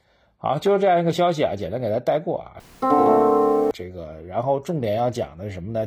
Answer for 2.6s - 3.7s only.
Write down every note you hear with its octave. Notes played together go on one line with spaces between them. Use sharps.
C4
D3
A#2
A3